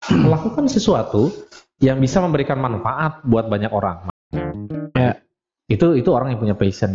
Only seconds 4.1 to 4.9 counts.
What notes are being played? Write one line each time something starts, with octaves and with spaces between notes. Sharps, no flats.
D#2 D3 D#3 F3
G#2
D#3 D4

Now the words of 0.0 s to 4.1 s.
melakukan sesuatu yang bisa memberikan manfaat buat banyak orang.